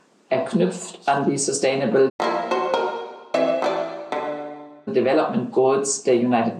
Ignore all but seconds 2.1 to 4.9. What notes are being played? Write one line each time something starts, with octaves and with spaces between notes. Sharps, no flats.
F3 A#3 E4
F#4 C5
A#4
E3 C4 E5
E3 F#4 D5
D3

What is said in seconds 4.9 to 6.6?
Development Goals der United